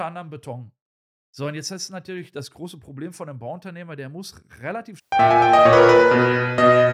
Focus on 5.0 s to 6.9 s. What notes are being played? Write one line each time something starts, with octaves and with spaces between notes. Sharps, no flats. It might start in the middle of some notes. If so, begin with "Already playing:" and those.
G5
A#2 E5
G#5
G5
D#5
A#2 C#5
B4
A#4
B4
B4
B2
B2 D#5